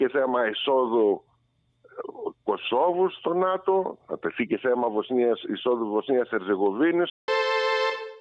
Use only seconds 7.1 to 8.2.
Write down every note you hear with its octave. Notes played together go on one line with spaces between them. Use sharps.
A4 C5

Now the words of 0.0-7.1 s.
και θέμα εισόδου Κωσόβους στο ΝΑΤΟ, να τεθεί και θέμα Βοσνίας, εισόδου Βοσνίας Ερζεγοβίνης